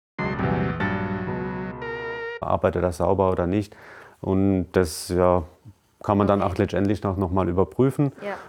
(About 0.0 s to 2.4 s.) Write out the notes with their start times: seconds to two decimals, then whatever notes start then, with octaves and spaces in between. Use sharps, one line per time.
0.19 E1 C#2 F#3 C6
0.39 A#1 E2 C3 F#3 G3
0.80 A#1 G2 F#3 A6
1.27 C#2 B2
1.82 A#4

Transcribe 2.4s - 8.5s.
arbeitet er sauber oder nicht. Und das ja, kann man okay. dann auch letztendlich noch, noch mal überprüfen ja.